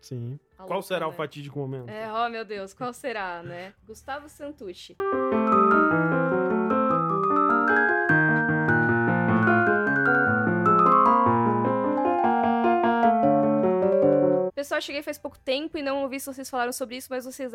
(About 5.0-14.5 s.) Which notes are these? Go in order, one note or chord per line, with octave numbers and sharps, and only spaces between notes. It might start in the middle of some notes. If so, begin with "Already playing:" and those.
Already playing: G4 D6
C4
A3
E6
G3 D#6
D#4 F6
E3
C4
F#3
A3
C4 E6
E3 D#6
G3 D6
D#6
D4
E6
A#3 F6
G#4 G6
G#6
F4 G#6
D#3 G6
A#3
D#3
A#2 F#6
A#2
F3
A2
F#6
F4 F6
G#3 G6
C#3 G6
F#6
B3 F6
F#6
A2
F3
G#3 E6
D#6
C4 C6
C#6
A#3 B5
A#2
G#3
C4
D4
G#5
F4
G5
A#3 F#5
A#3
F4
A#3
A3 F5
D3 C#5
A3
F#3
G3 D5
C#5
D3 C5
C#5
F#3